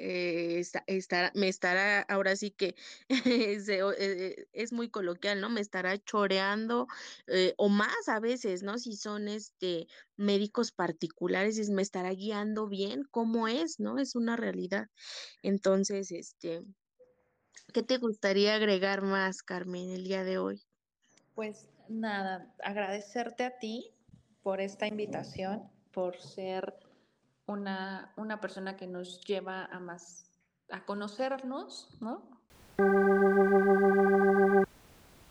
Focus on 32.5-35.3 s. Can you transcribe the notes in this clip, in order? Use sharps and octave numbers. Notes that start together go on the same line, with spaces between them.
G3 G4